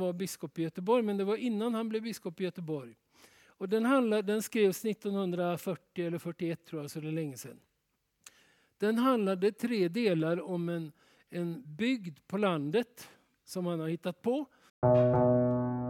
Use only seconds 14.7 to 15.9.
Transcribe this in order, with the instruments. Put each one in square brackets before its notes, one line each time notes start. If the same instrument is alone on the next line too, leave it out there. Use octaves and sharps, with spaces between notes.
[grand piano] B2
B2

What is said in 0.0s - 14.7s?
var biskop i Göteborg, men det var innan han blev biskop i Göteborg. Och den, handlar, den skrevs 1940 eller 41 tror jag, så det är länge sedan. Den handlade tre delar om en, en bygd på landet som han har hittat på,